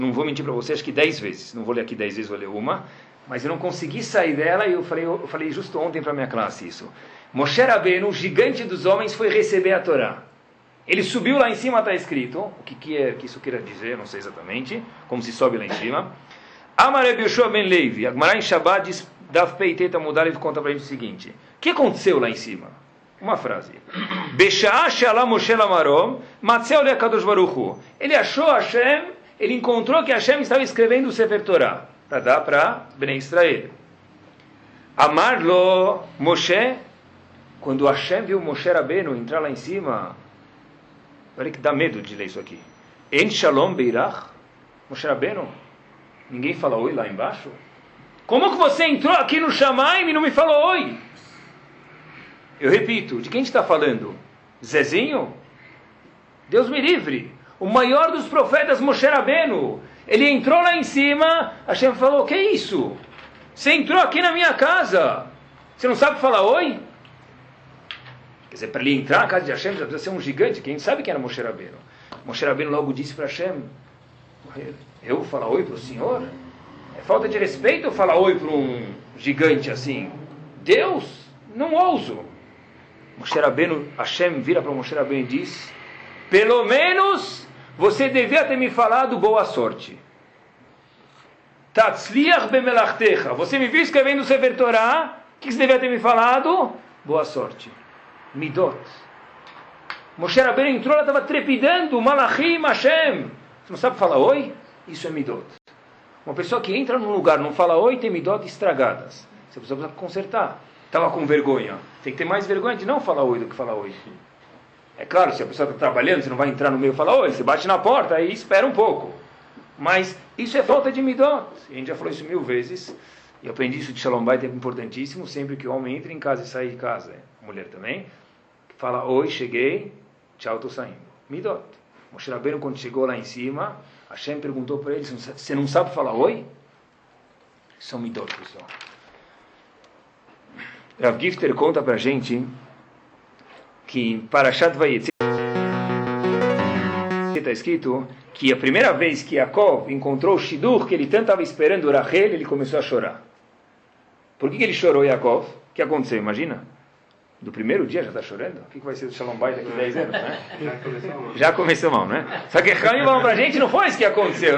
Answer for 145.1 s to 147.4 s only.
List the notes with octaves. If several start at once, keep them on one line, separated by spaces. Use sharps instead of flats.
B2 A#4
B2
F#3
B2
B2
B2
F#3 F#4
A#4
B2 B4
C#5
G2
F#3
F#3
F#3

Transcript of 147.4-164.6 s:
está escrito que a primeira vez que Yaakov encontrou o Shidur, que ele tanto estava esperando Rachel, ele começou a chorar. Por que, que ele chorou, Yaakov? O que aconteceu? Imagina. Do primeiro dia já está chorando? O que, que vai ser do Shalom Bait daqui a 10 anos, né? Já começou mal, né? Só que Ramim falou para a gente, não foi isso que aconteceu,